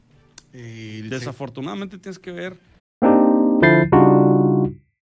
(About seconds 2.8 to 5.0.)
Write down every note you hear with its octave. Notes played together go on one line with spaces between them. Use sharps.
A#3 C4 D4 D#4 G4
D3 F3 E4 G6 A6 C7
C#3 G3 D4 D#4 F4 F#4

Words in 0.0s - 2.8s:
Desafortunadamente tienes que ver